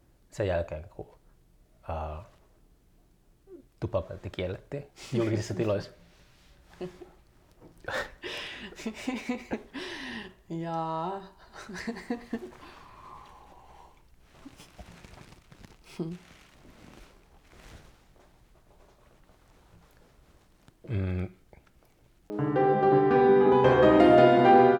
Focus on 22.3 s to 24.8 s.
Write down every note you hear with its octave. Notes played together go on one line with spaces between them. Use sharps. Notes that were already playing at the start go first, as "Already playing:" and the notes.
Already playing: G#3 D#4
D3
C4 G4
G3
G4
D3
B3 G4
G3
G#4
C3
B4
D2 C4 C5
G3 D#4 D#5
C3 F4 F5
B3 F4 F5
B2
G4 G5
B3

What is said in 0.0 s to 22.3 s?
sen jälkeen, kun uh, tupakointi kiellettiin julkisissa tiloissa. Jaa. Mm.